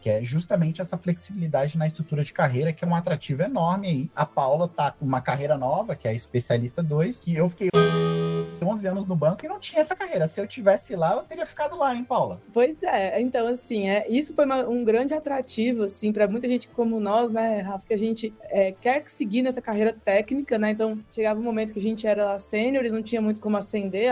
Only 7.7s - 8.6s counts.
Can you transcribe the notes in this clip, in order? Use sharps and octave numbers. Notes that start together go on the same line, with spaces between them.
E2 G#4 D#5 G5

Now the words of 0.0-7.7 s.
Que é justamente essa flexibilidade na estrutura de carreira, que é um atrativo enorme aí. A Paula tá com uma carreira nova, que é a especialista 2, que eu fiquei